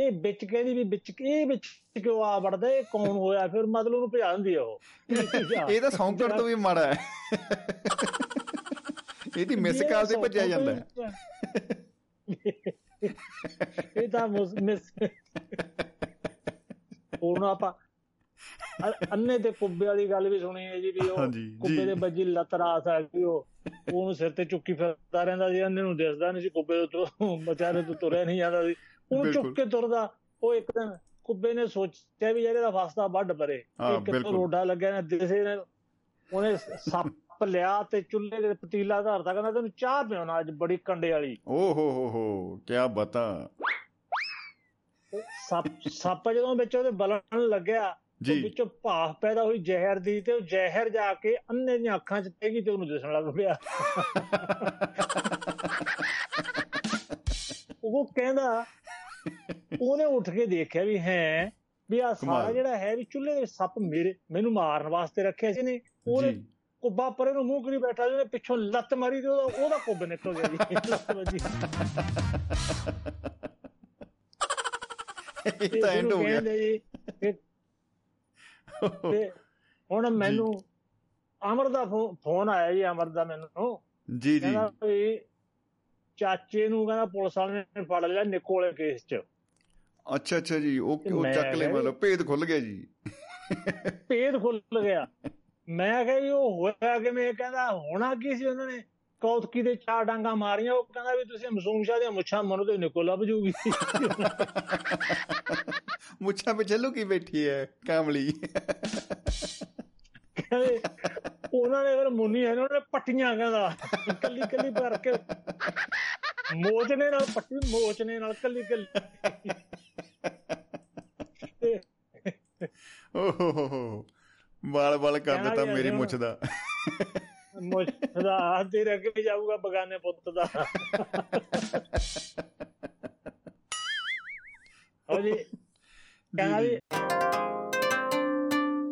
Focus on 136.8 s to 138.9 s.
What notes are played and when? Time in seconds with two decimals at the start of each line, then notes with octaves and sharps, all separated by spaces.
136.91 F2 D#3 G3 G4
137.10 F4
137.21 G4
137.32 G#3 G#4
137.73 C5
137.82 D5
137.90 C4 C5
138.11 D4 D5
138.51 D4 D5